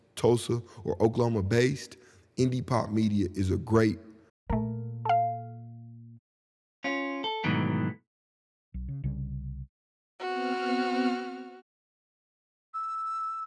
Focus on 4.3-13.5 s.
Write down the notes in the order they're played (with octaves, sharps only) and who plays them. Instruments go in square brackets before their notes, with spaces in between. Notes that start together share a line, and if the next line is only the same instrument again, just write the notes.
[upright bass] A#2 [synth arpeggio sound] A3 A#4
[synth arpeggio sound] A4 F5
[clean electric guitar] C#4 F4
A4
G#2 B2 D#3 E3 F#3 A3
[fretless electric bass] B1
C#3
C2 C#3 G3
[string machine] B3 C4 F6 [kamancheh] F#4
[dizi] E6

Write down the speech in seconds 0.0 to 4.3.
Tulsa or Oklahoma based Indy Pot Media is a great